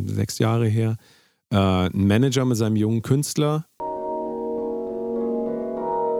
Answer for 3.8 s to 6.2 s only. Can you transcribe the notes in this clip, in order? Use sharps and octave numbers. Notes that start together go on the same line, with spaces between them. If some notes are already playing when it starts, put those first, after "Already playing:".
Already playing: D#3 C#4 F#4 A#4 C#5
A#3 D#4 G#4
D#3
F#3 C#4 E4
A#2
G#3 C#4
E3 F#4
G#4
A#3 E4 F#4 A#4
D#5 F#5 G#5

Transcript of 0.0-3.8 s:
sechs Jahre her, äh, ein Manager mit seinem jungen Künstler,